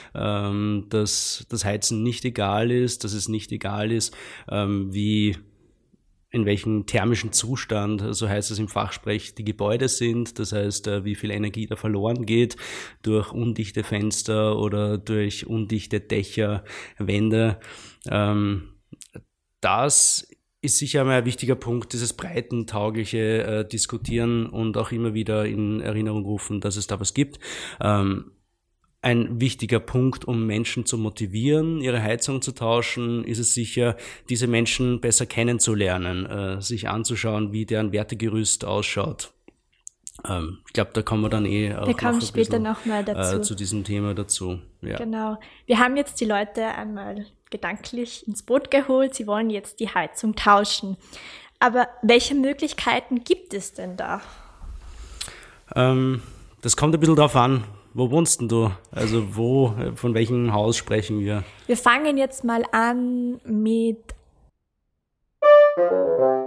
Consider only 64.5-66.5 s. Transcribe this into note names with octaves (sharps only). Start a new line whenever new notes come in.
D5
F3
F#2
E2
C3